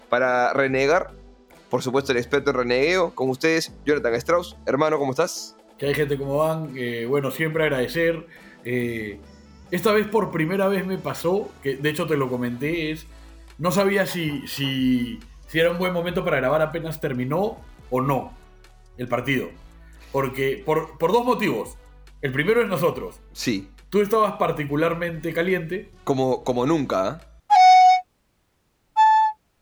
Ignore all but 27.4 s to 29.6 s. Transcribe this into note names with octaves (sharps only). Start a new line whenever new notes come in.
G#5
F#5
A5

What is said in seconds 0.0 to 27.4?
Para renegar, por supuesto, el experto en renegueo, con ustedes, Jonathan Strauss. Hermano, ¿cómo estás? Que hay gente como van, eh, bueno, siempre agradecer. Eh, esta vez por primera vez me pasó, que de hecho te lo comenté, es, no sabía si, si, si era un buen momento para grabar apenas terminó o no el partido. Porque, por, por dos motivos. El primero es nosotros. Sí. Tú estabas particularmente caliente, Como, como nunca,